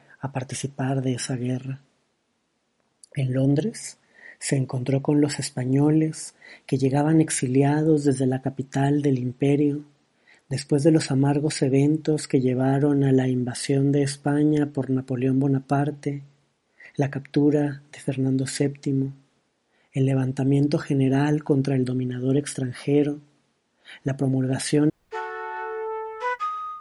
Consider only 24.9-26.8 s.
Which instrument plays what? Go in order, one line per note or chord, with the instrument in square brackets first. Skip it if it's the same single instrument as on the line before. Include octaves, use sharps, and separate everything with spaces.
[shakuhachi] F#4 [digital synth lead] A4
[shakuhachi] B4
D#6